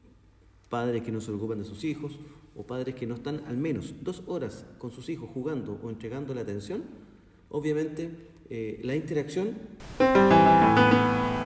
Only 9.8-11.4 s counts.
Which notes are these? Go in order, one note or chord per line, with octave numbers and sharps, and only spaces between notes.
C4
G3
E3
E3
A2
B3
B3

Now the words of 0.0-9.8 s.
Padres que no se ocupan de sus hijos o padres que no están al menos dos horas con sus hijos jugando o entregando la atención, obviamente eh, la interacción